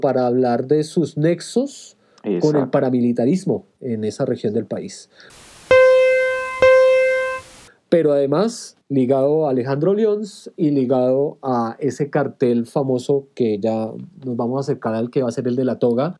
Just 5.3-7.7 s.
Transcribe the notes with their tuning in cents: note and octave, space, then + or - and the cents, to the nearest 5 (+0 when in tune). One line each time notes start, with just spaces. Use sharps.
C5 -25
C5 -15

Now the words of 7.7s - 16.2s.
Pero además ligado a Alejandro Lyons y ligado a ese cartel famoso que ya nos vamos a acercar al que va a ser el de la toga.